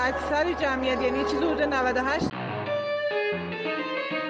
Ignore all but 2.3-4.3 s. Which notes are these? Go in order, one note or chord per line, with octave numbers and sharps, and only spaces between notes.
B1
G#2
D5
G#4
F2
A4
D#4
C5
C#5
D#4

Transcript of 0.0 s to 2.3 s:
اکثر جمعیت یعنی چیز حدود 98